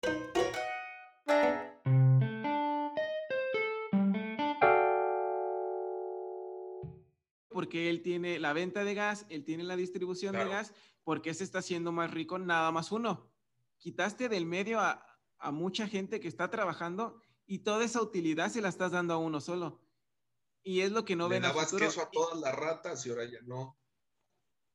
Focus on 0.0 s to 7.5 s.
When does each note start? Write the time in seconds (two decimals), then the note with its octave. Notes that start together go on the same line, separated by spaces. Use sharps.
0.03 D#4 B4 C5
0.35 F4 F#4 A#4 B4 C#5
0.54 D#5 F#5
1.29 D4 G#4 E5 A#5
1.43 B3
1.86 C3
2.21 A3
2.44 D4
2.97 D#5
3.30 C5
3.54 A4
3.93 G3
4.14 A3
4.39 D4
4.61 F#4 A4 D5 F5 G5 G#5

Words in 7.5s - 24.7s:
porque él tiene la venta de gas, él tiene la distribución de gas, porque se está haciendo más rico nada más uno. Quitaste del medio a, mucha gente que está trabajando y toda esa utilidad se la estás dando a uno solo. Y es lo que no ven a dabas queso a todas las ratas y ahora ya no.